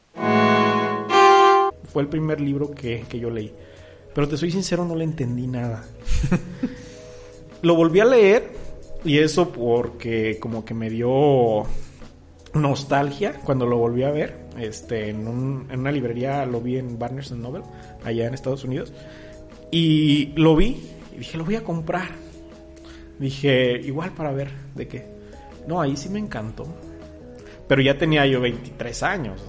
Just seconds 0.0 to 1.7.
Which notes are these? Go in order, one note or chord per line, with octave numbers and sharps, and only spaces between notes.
A2 E3 G#3 F#4
F4 G4